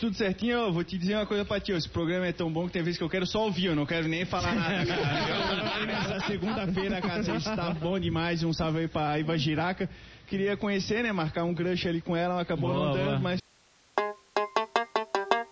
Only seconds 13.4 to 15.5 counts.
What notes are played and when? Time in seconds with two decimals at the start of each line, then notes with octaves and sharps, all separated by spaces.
13.98 G#3
14.36 G#3
14.56 A3
14.76 A#3
14.96 A3
15.15 G3
15.31 A#3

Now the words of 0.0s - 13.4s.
Tudo certinho? Eu vou te dizer uma coisa pra ti, esse programa é tão bom que tem vezes que eu quero só ouvir, eu não quero nem falar nada. cara. Eu, nessa segunda-feira, cara, a gente tá bom demais, um salve aí pra Iva Giraca. Queria conhecer, né, marcar um crush ali com ela, acabou Boa, não dando, boa, mas